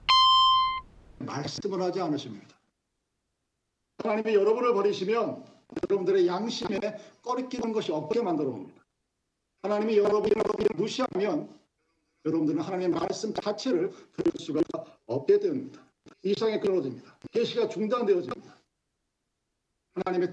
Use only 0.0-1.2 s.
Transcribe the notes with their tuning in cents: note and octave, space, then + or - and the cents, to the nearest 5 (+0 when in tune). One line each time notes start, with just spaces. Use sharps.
C6 -5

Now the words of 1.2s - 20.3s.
말씀을 하지 않으십니다. 하나님이 여러분을 버리시면 여러분들의 양심에 꺼리끼는 것이 없게 만들어 옵니다. 하나님이 여러분을 무시하면 여러분들은 하나님의 말씀 자체를 들을 수가 없게 됩니다. 이상에 끊어집니다. 계시가 중단되어집니다. 하나님의